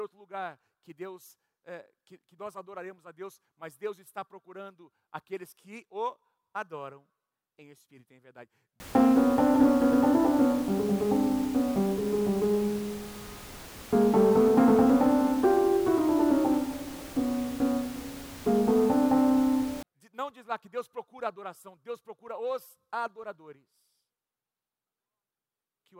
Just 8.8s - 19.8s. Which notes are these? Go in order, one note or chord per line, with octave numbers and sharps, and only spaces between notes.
A#3 C4
B3 C#4
C4 D4
D4
B3 C#4
B3 C#4
B3 C#4
C4 D4
D4 E4
C4 D4
B3 C#4
G3
G#3
G3
G#3
C4 D4
B3 C#4
G3
G#3
G#3
G3
G#3
G#3 A#3
G3 A3
A3 B3
B3
A#3 C4
A3 B3
A#3 C4
B3 C#4
C4 D4
F4 G4
E4 F#4
D#4 F4
D4 E4
D4 E4
C#4 D#4
C4 D4
B3 C#4
B3 C#4
G#3 A#3
A3 B3
C4 D4
C4 D4